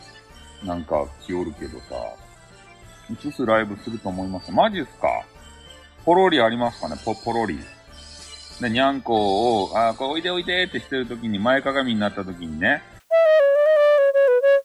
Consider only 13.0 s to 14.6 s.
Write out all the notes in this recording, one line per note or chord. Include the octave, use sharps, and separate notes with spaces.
E5
D#5
C#5
D5
D#5
D5
C#5
C#5
B4
C#5